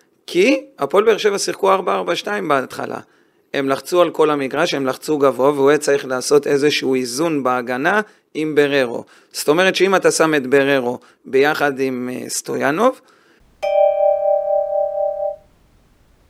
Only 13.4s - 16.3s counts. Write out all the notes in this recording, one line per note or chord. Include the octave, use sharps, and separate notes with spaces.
D5 D#5 G5